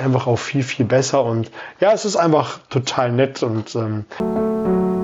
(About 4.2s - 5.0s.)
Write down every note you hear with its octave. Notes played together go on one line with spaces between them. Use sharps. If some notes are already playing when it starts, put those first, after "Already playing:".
Already playing: F#3 A3
A3
F#3